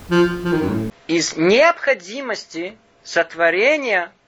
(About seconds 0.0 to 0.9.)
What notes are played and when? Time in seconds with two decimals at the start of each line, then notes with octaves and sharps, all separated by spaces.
0.11 F3
0.45 F3
0.53 D#3
0.62 F#2
0.69 A2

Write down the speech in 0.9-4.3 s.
Из необходимости сотворения